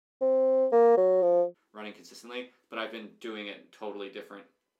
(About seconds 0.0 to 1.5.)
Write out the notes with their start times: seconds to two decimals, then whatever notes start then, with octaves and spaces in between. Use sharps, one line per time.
0.21 C4
0.72 A#3
0.97 F#3
1.23 F3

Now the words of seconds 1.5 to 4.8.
running consistently, but I've been doing it totally different